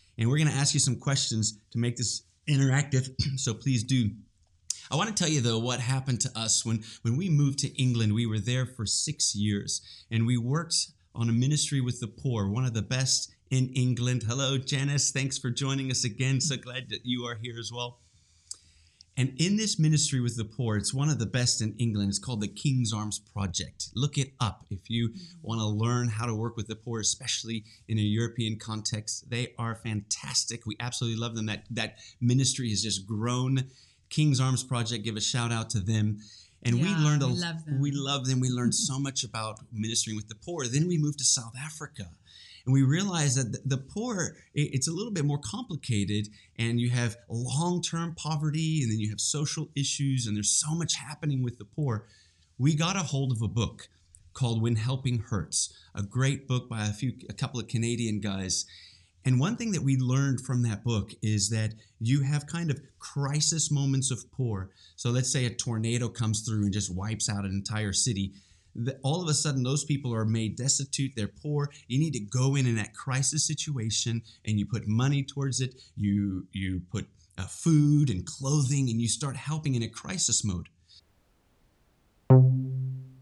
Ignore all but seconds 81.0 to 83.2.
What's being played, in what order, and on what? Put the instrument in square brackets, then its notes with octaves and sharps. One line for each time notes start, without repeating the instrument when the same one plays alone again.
[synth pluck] C3